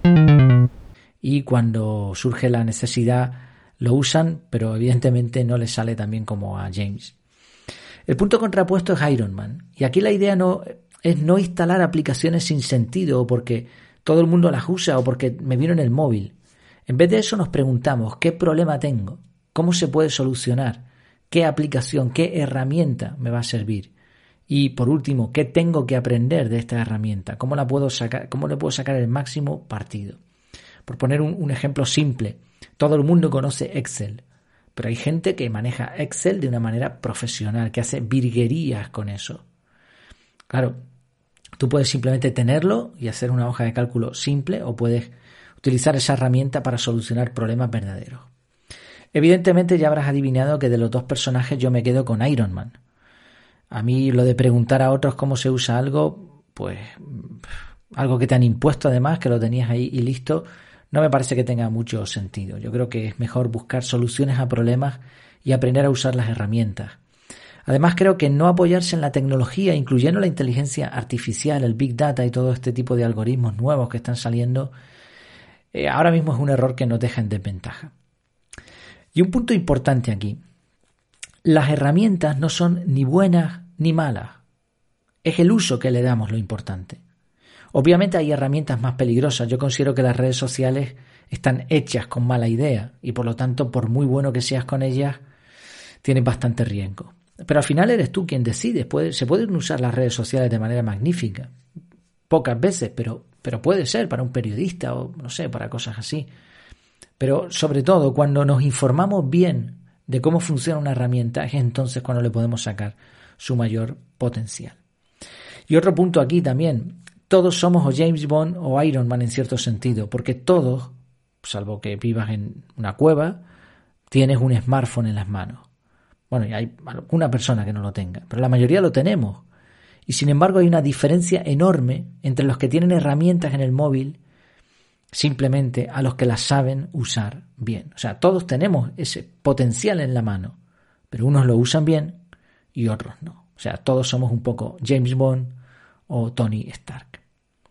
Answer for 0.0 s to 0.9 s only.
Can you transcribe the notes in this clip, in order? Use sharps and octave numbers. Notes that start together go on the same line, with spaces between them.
F3
D#3
D3
C3
B2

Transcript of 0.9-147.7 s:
y cuando surge la necesidad lo usan, pero evidentemente no les sale tan bien como a James. El punto contrapuesto es Iron Man, y aquí la idea no es no instalar aplicaciones sin sentido o porque todo el mundo las usa o porque me vino en el móvil. En vez de eso nos preguntamos qué problema tengo, cómo se puede solucionar, qué aplicación, qué herramienta me va a servir. Y por último, ¿qué tengo que aprender de esta herramienta? ¿Cómo, la puedo sacar, cómo le puedo sacar el máximo partido? Por poner un, un ejemplo simple, todo el mundo conoce Excel, pero hay gente que maneja Excel de una manera profesional, que hace virguerías con eso. Claro, tú puedes simplemente tenerlo y hacer una hoja de cálculo simple o puedes utilizar esa herramienta para solucionar problemas verdaderos. Evidentemente ya habrás adivinado que de los dos personajes yo me quedo con Iron Man. A mí lo de preguntar a otros cómo se usa algo, pues algo que te han impuesto además, que lo tenías ahí y listo, no me parece que tenga mucho sentido. Yo creo que es mejor buscar soluciones a problemas y aprender a usar las herramientas. Además, creo que no apoyarse en la tecnología, incluyendo la inteligencia artificial, el big data y todo este tipo de algoritmos nuevos que están saliendo, eh, ahora mismo es un error que nos deja en desventaja. Y un punto importante aquí, las herramientas no son ni buenas ni malas, es el uso que le damos lo importante. Obviamente hay herramientas más peligrosas, yo considero que las redes sociales están hechas con mala idea y por lo tanto por muy bueno que seas con ellas, tienes bastante riesgo. Pero al final eres tú quien decide. se pueden usar las redes sociales de manera magnífica. Pocas veces, pero, pero puede ser para un periodista o no sé, para cosas así. Pero sobre todo, cuando nos informamos bien de cómo funciona una herramienta, es entonces cuando le podemos sacar su mayor potencial. Y otro punto aquí también, todos somos o James Bond o Iron Man en cierto sentido, porque todos, salvo que vivas en una cueva, tienes un smartphone en las manos. Bueno, y hay alguna persona que no lo tenga, pero la mayoría lo tenemos. Y sin embargo hay una diferencia enorme entre los que tienen herramientas en el móvil simplemente a los que las saben usar bien. O sea, todos tenemos ese potencial en la mano, pero unos lo usan bien y otros no. O sea, todos somos un poco James Bond o Tony Stark.